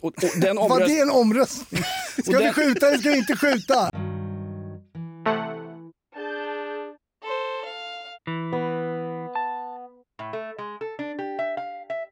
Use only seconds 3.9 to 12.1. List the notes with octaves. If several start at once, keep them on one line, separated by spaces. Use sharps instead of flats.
G2 D#3 F#3
E3
C3 A3 F#5
D4 G#4 A5 G6
A4 C5
F5
E3
B3
A5
A2
A3
G#3
A4
D4
G4
E5
F5
E5